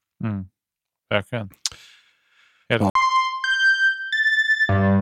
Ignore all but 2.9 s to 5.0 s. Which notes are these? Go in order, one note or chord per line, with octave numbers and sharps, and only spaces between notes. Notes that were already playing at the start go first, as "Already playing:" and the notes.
C6
G6
A6
G2